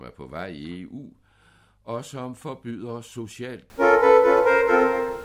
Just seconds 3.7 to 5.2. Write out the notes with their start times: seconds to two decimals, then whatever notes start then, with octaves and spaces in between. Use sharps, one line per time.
3.79 C#4 F4 A4 A#4
4.01 A4 B4
4.23 C#4 F4 A4 B4
4.45 A#4 C5
4.67 C4 F4 A4 A#4 C5